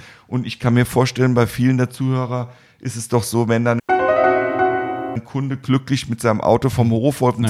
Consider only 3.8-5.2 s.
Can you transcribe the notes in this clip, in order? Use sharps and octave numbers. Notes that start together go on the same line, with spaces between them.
F#4 F#5
C5
D#5
E5
F#4 F#5
F#4 F#5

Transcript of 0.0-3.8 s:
Mhm. Und ich kann mir vorstellen, bei vielen der Zuhörer ist es doch so, wenn dann